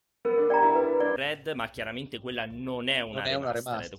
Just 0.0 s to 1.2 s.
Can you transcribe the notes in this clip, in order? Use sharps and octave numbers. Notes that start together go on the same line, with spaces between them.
B3 A#4
D4
G4 D5 G5 A#5
E4
E4 B4
D4 D5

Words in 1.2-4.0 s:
remastered, ma chiaramente quella non è una, non è una remastered.